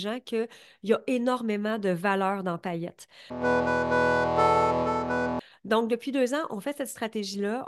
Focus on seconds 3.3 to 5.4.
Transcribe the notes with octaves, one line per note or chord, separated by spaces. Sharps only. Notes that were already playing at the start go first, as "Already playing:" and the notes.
Already playing: E2 B2
B4
B4
B4
A4
A4
B4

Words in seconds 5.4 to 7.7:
Donc, depuis deux ans, on fait cette stratégie-là.